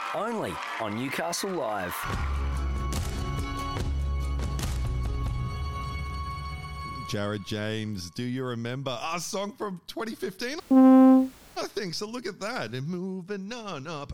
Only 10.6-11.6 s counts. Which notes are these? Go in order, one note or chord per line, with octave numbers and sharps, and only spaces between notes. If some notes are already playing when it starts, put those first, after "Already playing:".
C4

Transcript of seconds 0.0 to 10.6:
only on Newcastle Live. Jared James, do you remember a song from 2015?